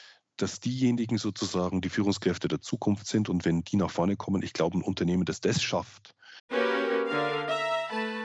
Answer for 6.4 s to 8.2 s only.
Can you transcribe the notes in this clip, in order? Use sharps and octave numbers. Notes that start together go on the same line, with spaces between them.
A#3 C#4 F#4 G4 A#4 B4
D3 D4 A#4 F5
E5 A#5
A3 B4 A5 B5